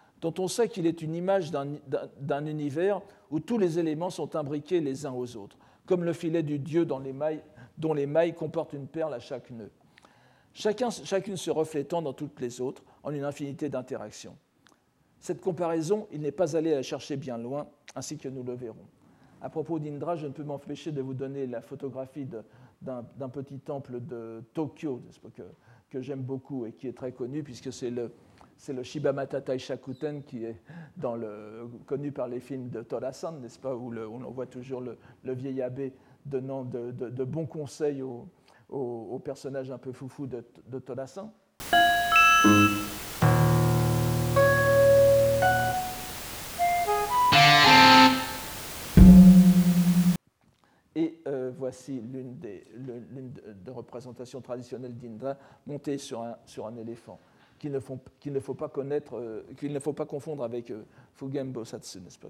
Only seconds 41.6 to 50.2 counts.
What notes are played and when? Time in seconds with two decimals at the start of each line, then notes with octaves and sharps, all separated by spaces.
41.73 F5 G#6 F#7
42.12 E6 E7
42.44 G#2
43.22 D#1
44.36 C#5
45.42 F#5
46.58 F5
46.86 G#4
47.09 B5
47.33 D3 F5
47.64 C4 G#4 A5
48.97 F3 F#3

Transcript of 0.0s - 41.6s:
dont on sait qu'il est une image d'un univers où tous les éléments sont imbriqués les uns aux autres, comme le filet du dieu dont les mailles, comportent une perle à chaque nœud chacune se reflétant dans toutes les autres en une infinité d'interactions. Cette comparaison, il n'est pas allé la chercher bien loin, ainsi que nous le verrons. À propos d'Indra, je ne peux m'empêcher de vous donner la photographie d'un petit temple de Tokyo, que, j'aime beaucoup et qui est très connu, puisque c'est le, c'est le Shibamata Taishakuten qui est dans le, connu par les films de Torasan, n'est-ce pas, où, où, on voit toujours le, vieil abbé donnant de, de, bons conseils au, au, personnage un peu foufou de, de.